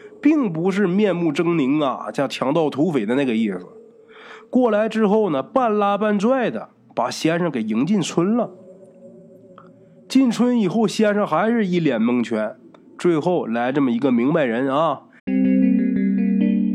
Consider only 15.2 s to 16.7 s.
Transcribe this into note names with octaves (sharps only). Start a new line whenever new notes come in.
G3 C4
G3 C4
A#3
G3
G3
A#3
A#3 D4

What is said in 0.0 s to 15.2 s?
并不是面目狰狞啊，像强盗土匪的那个意思。过来之后呢，半拉半拽的把先生给迎进村了。进村以后，先生还是一脸蒙圈。最后来这么一个明白人啊，